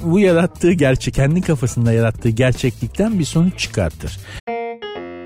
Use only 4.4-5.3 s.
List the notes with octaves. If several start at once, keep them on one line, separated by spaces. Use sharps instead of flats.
A#3
G#4
F2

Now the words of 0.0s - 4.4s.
bu yarattığı gerçek kendi kafasında yarattığı gerçeklikten bir sonuç çıkartır.